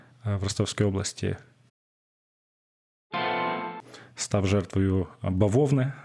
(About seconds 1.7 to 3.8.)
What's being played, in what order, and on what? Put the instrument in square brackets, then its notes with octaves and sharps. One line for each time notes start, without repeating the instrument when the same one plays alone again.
[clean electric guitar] F3 A3 B3 [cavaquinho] F4 [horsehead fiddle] A4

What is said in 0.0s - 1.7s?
в Ростовській області